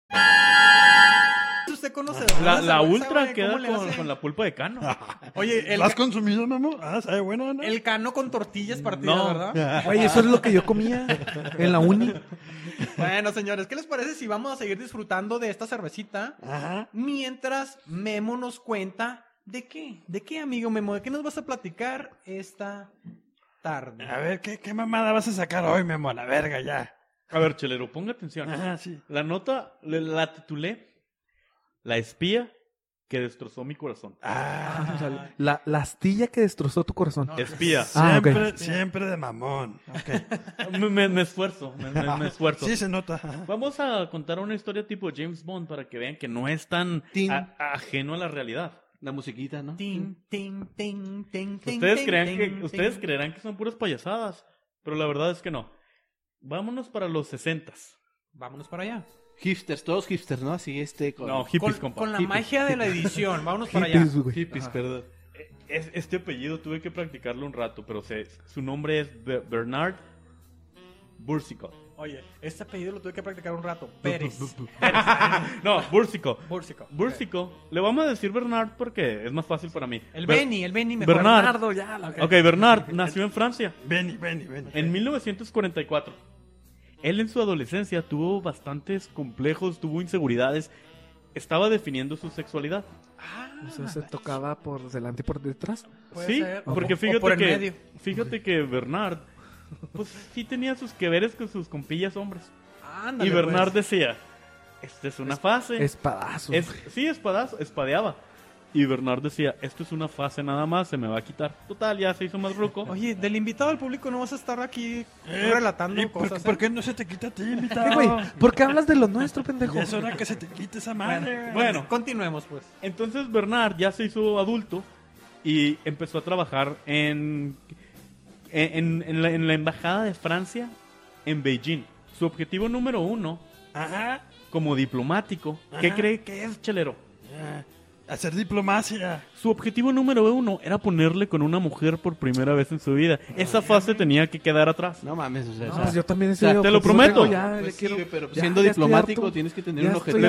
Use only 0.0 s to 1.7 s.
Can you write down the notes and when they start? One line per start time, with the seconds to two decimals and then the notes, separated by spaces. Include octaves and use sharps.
0.13 G#5 A5 B5 F6 G6 G#6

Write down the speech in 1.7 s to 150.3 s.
es usted conocedor? La, la ultra güey? queda ¿Cómo le con, la pulpa de cano. Oye, el, ¿Lo has ca- consumido, Memo? Ah, sabe bueno, ¿no? el cano con tortillas partidas, No. ¿verdad? Güey, eso es lo que yo comía en la uni. Bueno, señores, ¿qué les parece si vamos a seguir disfrutando de esta cervecita Ajá. mientras Memo nos cuenta de qué? ¿De qué, amigo Memo? ¿De qué nos vas a platicar esta tarde? A ver, ¿qué, ¿qué mamada vas a sacar hoy, Memo? A la verga, ya. A ver, chelero, ponga atención. Ajá, sí. La nota le- la titulé La espía que destrozó mi corazón. Ah, O sea, la, la astilla que destrozó tu corazón. Espía. Ah, siempre, siempre de mamón. Ok. Me, me- me esfuerzo, me, me- me esfuerzo. Sí, se nota. Vamos a contar una historia tipo James Bond para que vean que no es tan a- ajeno a la realidad. La musiquita, ¿no? Tin, tin, tin, tin, tin, Ustedes, tin, crean tin, que, tin. ustedes creerán que son puras payasadas, pero la verdad es que no. Vámonos para los sesentas. Vámonos para allá. Hipsters, todos hipsters, ¿no? Así este con... No, hippies, Con, compa. con la Hippies. magia de la edición. Vámonos para allá. Hippies, güey. hippies, perdón. Es- este apellido tuve que practicarlo un rato, pero se- su nombre es Be- Bernard Bursico. Oye, este apellido lo tuve que practicar un rato. Pérez. No, Bursico. Búrsico. Bursico. Le vamos a decir Bernard porque es más fácil para mí. El Ber- Benny, el Benny mejor. Bernard. Bernardo, ya. la- Ok, Bernard nació en Francia Vení, vení, vení. en 1944. Él en su adolescencia tuvo bastantes complejos, tuvo inseguridades, estaba definiendo su sexualidad. Ah, O sea, se tocaba por delante y por detrás. sí, ser. Porque fíjate por que medio. fíjate que Bernard pues sí tenía sus que veres con sus compillas hombres. Ándale, y Bernard pues. decía, esta es una fase. Espadazos. Es, sí, espadazo, espadeaba. Y Bernard decía, esto es una fase nada más, se me va a quitar. Total, ya se hizo más ruco. Oye, del invitado al público no vas a estar aquí Eh, relatando ¿y por, cosas. ¿Por ¿eh? qué no se te quita a ti, Eh, invitado? güey, ¿por qué hablas de lo nuestro, pendejo? Ya es hora que se te quite esa madre. Bueno, Bueno. continuemos pues. Entonces Bernard ya se hizo adulto y empezó a trabajar en, en, en la, en la embajada de Francia en Beijing. Su objetivo número uno, Ajá. como diplomático, ¿qué cree que es, chelero? Ya. Hacer diplomacia. Su objetivo número uno era ponerle con una mujer por primera vez en su vida. Esa fase tenía que quedar atrás. No mames, o sea, No, o sea, pues yo también ese sea, te lo objetivo prometo. tengo, ya, pues le sí, quiero- güey, pero ya- siendo ya estoy diplomático harto. tienes que tener Ya un estoy objetivo.